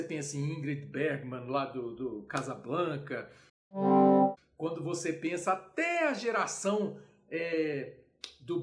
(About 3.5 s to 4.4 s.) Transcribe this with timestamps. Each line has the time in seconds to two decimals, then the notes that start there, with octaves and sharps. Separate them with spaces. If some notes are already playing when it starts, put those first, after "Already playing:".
3.74 G3
3.77 D3
3.81 C4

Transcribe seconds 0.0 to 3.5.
pensa em Ingrid Bergman, lá do, do Casablanca,